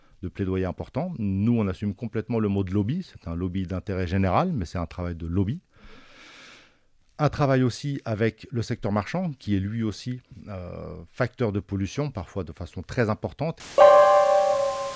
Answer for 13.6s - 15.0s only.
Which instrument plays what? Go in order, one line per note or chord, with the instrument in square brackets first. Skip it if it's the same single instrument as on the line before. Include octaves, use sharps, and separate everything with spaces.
[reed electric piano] C#5 D5 G5 C6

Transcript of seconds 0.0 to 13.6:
de plaidoyer important. Nous, on assume complètement le mot de lobby. C'est un lobby d'intérêt général, mais c'est un travail de lobby. Un travail aussi avec le secteur marchand, qui est lui aussi euh, facteur de pollution, parfois de façon très importante,